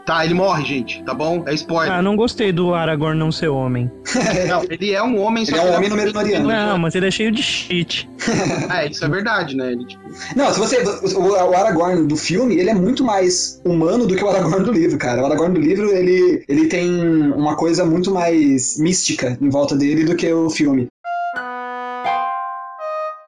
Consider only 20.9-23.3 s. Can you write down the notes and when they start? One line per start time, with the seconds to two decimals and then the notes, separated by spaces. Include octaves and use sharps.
21.05 F5
21.36 B3 F#6
22.04 F5 G5 C6
22.80 D#5